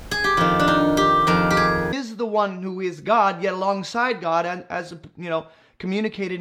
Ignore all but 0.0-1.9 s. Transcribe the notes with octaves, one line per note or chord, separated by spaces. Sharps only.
G#4
G4
F2 D#3 F4
D4
D#4
G4
F2 D#3 A#4
G4
G#4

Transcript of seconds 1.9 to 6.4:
is the one who is God, yet alongside God, and as you know, communicated